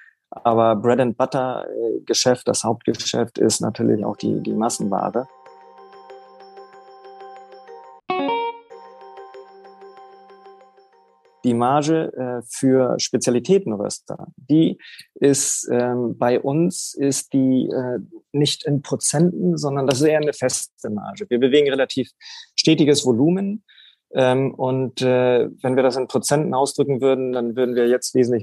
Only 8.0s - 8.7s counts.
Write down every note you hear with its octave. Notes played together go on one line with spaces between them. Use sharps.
F#4
C#4
A#4